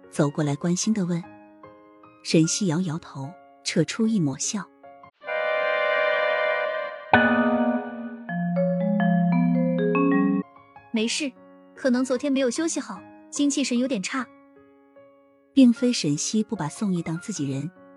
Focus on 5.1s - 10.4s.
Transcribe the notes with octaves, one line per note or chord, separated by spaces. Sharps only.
B4 C5 D5 D#5 F5 G5
A#3 B3 G#4 D5 D#5 F#5
F3
C#5
G#3
F3
B3
C5
G#4
C#4
G3